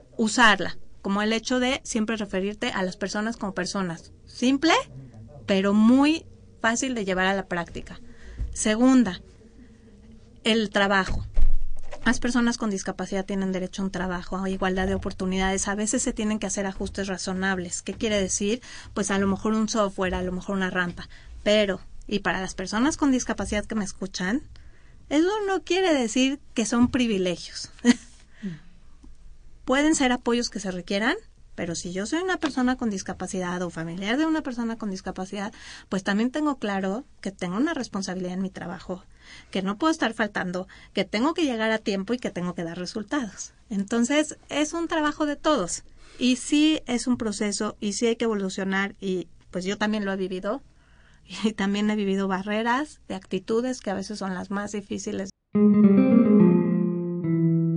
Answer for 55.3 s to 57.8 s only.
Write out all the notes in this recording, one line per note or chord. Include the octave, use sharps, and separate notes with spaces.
G#3
G#3
G3
C4
A#3
G#3
F3
E3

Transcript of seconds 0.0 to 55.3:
usarla. Como el hecho de siempre referirte a las personas como personas. Simple, pero muy fácil de llevar a la práctica. Segunda, el trabajo. Las personas con discapacidad tienen derecho a un trabajo, a igualdad de oportunidades. A veces se tienen que hacer ajustes razonables. ¿Qué quiere decir? Pues a lo mejor un software, a lo mejor una rampa. Pero, y para las personas con discapacidad que me escuchan, eso no quiere decir que son privilegios. Pueden ser apoyos que se requieran, pero si yo soy una persona con discapacidad o familiar de una persona con discapacidad, pues también tengo claro que tengo una responsabilidad en mi trabajo, que no puedo estar faltando, que tengo que llegar a tiempo y que tengo que dar resultados. Entonces, es un trabajo de todos. Y sí es un proceso y sí hay que evolucionar y pues yo también lo he vivido y también he vivido barreras de actitudes que a veces son las más difíciles